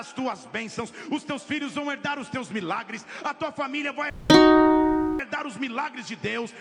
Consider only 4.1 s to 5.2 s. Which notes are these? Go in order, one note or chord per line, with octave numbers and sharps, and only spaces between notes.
D#4 F#4